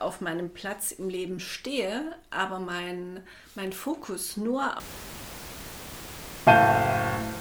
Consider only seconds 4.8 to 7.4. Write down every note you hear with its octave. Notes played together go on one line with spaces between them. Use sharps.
F#1 A2 F5 A5 G6 D#7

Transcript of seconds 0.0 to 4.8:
auf meinem Platz im Leben stehe, aber mein, mein Fokus nur